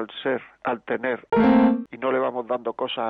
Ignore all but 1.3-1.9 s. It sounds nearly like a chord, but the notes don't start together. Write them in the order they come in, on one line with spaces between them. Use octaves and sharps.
A#4 A3 A#3 C4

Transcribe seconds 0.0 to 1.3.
al ser, al tener,